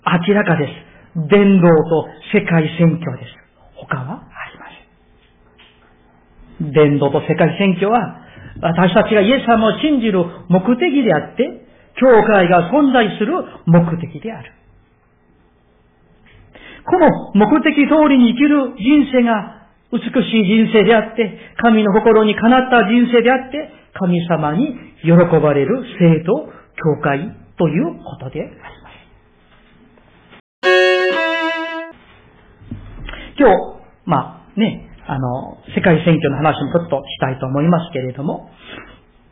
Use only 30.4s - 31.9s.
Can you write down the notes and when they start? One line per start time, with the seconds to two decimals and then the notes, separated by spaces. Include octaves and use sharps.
30.63 F#4 C#5
31.13 E4